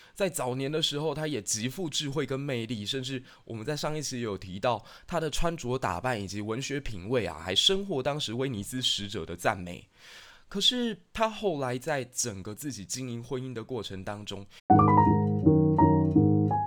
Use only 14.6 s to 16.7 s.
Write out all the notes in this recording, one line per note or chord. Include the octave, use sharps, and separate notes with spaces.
G#2 D#3 F#5
D6
B5
A#5
G#2 D#3
F#2 D#3
F#2 D#3 A#5
G#2 D#3
G#5